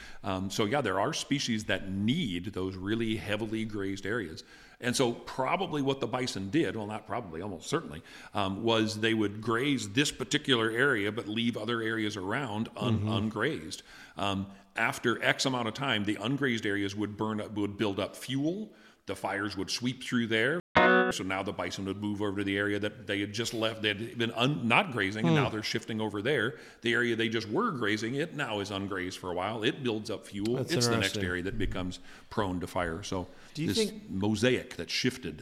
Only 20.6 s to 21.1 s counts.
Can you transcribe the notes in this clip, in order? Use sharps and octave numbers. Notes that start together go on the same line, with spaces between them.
F#3 B3 D#4 F4